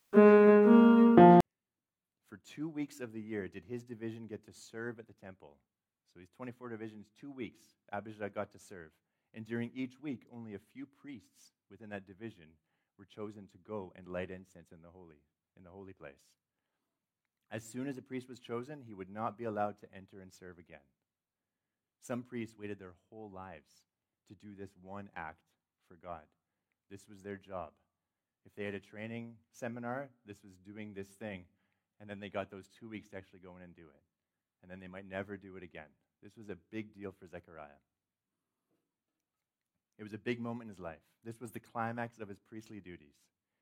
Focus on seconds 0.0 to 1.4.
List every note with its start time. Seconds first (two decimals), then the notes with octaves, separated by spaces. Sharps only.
0.14 G#3
0.65 A#3
1.17 F3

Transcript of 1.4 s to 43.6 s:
For two weeks of the year, did his division get to serve at the temple. So these 24 divisions, two weeks, Abijah got to serve. And during each week, only a few priests within that division were chosen to go and light incense in the holy in the holy place. As soon as a priest was chosen, he would not be allowed to enter and serve again. Some priests waited their whole lives to do this one act for God. This was their job. If they had a training seminar, this was doing this thing, and then they got those two weeks to actually go in and do it. And then they might never do it again. This was a big deal for Zechariah. It was a big moment in his life. This was the climax of his priestly duties.